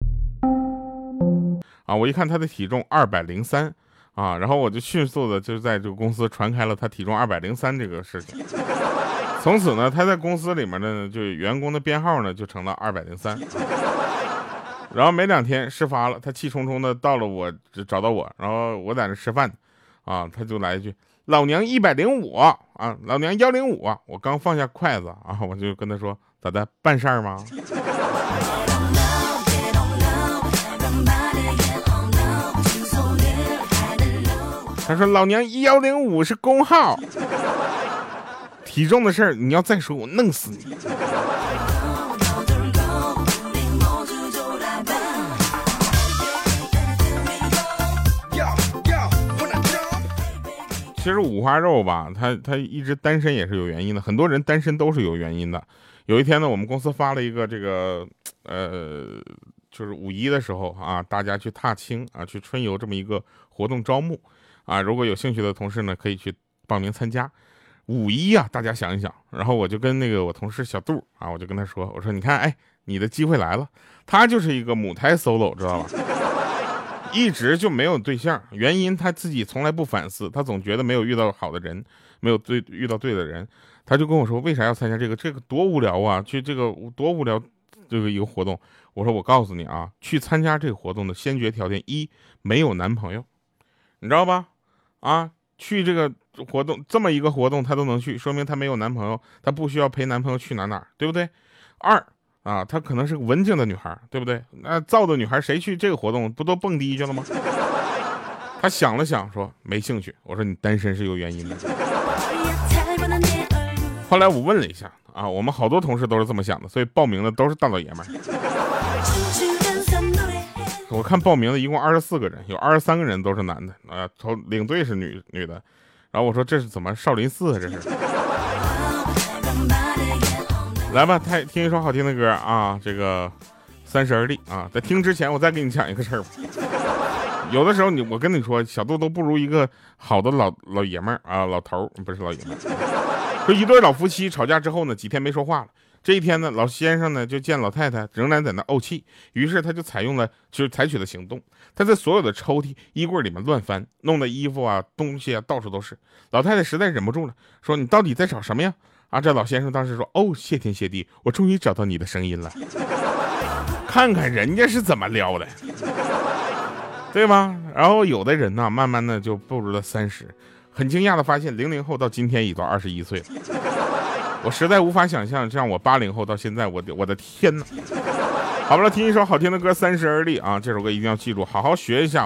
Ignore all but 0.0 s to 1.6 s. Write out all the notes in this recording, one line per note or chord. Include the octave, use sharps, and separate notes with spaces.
D#1
C4
F3